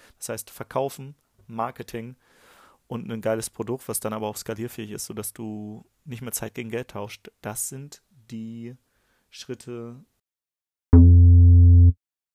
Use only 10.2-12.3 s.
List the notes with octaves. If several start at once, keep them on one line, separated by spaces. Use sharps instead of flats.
F2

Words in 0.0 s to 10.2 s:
Das heißt, verkaufen, Marketing und ein geiles Produkt, was dann aber auch skalierfähig ist, sodass du nicht mehr Zeit gegen Geld tauscht. Das sind die Schritte